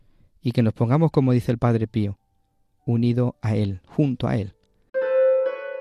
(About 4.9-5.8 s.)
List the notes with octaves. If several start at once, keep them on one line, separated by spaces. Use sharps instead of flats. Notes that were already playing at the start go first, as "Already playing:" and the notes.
C5
A4 B4
B4 C#5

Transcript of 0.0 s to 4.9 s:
y que nos pongamos como dice el Padre Pío, unido a él, junto a él